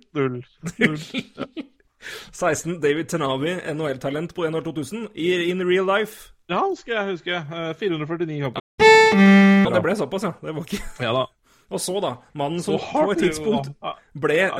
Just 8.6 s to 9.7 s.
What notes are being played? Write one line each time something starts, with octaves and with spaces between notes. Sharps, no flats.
A4
G3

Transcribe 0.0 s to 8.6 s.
Null. Null. 16. David Tenavi, NHL-talent på NHL 2000. I In Real Life. Ja, husker jeg. husker jeg. Eh, 449 kamper.